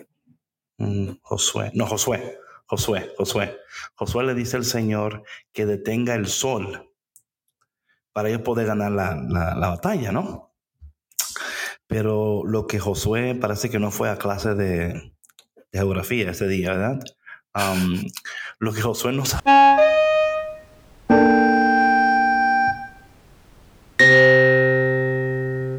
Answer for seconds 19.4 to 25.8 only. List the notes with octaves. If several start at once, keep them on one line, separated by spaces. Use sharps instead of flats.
C#4
D#5
A#3 D4 A4 G5
C3 A#6